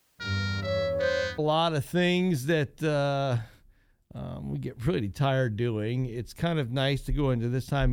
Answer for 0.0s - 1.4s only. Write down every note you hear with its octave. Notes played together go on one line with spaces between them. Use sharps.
E2 G2 A#4
C#5 E5
B3 C5